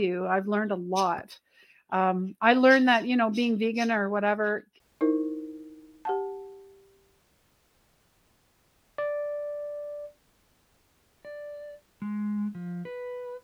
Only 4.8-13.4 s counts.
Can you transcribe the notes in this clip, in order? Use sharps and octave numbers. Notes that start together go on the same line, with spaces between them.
D#4 E4 A#4 C5
G4 F#5 A5
D5
D5
G#3
F3
B4